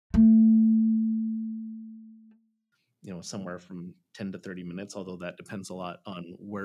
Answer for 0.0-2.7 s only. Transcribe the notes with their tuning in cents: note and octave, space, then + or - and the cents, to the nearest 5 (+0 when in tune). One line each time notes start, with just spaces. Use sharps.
A3 +15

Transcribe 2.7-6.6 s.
you know somewhere from 10 to 30 minutes although that depends a lot on where